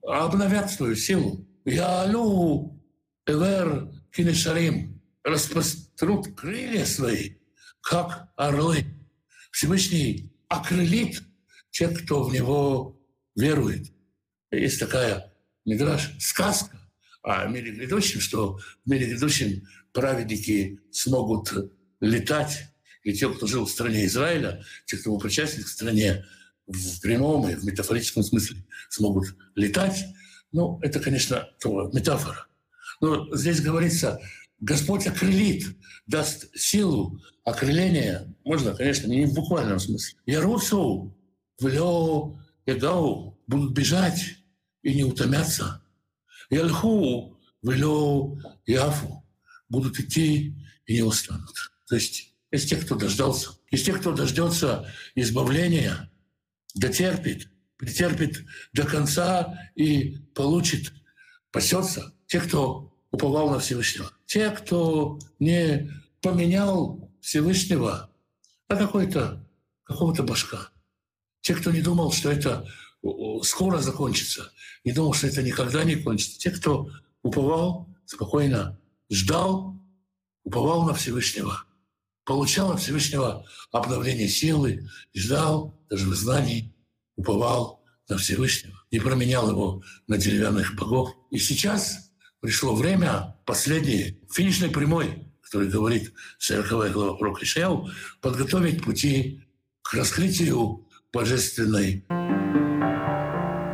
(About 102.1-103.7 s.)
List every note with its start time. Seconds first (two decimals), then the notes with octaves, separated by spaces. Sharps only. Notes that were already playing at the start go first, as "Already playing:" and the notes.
Already playing: F3
102.29 G2
102.55 D3
102.81 A1
103.07 D2
103.34 F3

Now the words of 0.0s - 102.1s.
обновят свою силу. Ялу эвер кинешарим распрострут крылья свои, как орлы. Всевышний окрылит тех, кто в него верует. Есть такая мидраж, сказка о мире грядущем, что в мире грядущем праведники смогут летать, и те, кто жил в стране Израиля, те, кто был причастен к стране в прямом и в метафорическом смысле смогут летать. Ну, это, конечно, метафора. Но здесь говорится, Господь окрылит, даст силу окрыления. Можно, конечно, не в буквальном смысле. Яруцу в Лео Ягау будут бежать и не утомятся. Ялху в Лео Яфу будут идти и не устанут. То есть из тех, кто дождался, из тех, кто дождется избавления, дотерпит, претерпит до конца и получит, пасется. Те, кто уповал на Всевышнего. Те, кто не поменял Всевышнего на какой-то какого-то башка. Те, кто не думал, что это скоро закончится, не думал, что это никогда не кончится. Те, кто уповал, спокойно ждал, уповал на Всевышнего, получал от Всевышнего обновление силы, ждал даже в знании, уповал на Всевышнего, не променял его на деревянных богов. И сейчас пришло время последней финишной прямой, который говорит 40 глава пророка Ишаяу, подготовить пути к раскрытию божественной